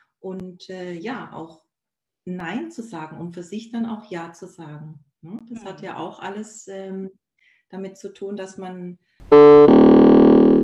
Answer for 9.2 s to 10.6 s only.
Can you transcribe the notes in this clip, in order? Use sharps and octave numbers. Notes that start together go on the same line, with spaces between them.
D3
D#1